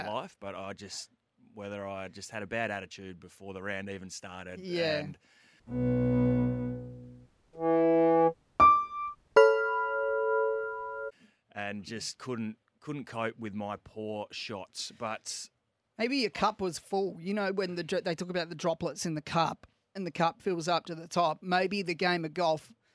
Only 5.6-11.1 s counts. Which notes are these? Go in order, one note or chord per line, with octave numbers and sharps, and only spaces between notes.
B1 B3
E3
D6
A4 C#5 B5 F6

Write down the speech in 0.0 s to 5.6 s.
my life, but I just whether I just had a bad attitude before the round even started, Yeah. and